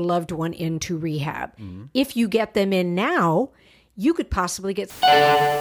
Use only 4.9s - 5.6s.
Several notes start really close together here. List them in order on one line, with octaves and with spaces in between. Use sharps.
F#5 D5 A4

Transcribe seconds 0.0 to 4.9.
loved one into rehab. Mm-hmm. If you get them in now, you could possibly get